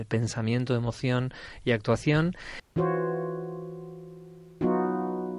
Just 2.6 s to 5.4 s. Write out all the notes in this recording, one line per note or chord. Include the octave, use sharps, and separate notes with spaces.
E3 F4 F#4 C5 C#5
F#3 B3 D#4 F4 F#4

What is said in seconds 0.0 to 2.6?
pensamiento, emoción y actuación,